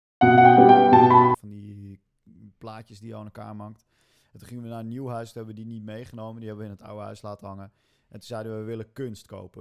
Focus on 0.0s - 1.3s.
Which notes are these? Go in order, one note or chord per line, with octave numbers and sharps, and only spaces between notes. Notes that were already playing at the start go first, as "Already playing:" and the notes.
B2 F#5
F#5
G5
G3 B3
G5
B2 A5
B5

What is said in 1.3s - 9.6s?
Van die plaatjes die je aan elkaar hangt. En toen gingen we naar een nieuw huis, toen hebben we die niet meegenomen. Die hebben we in het oude huis laten hangen. En toen zeiden we, we willen kunst kopen.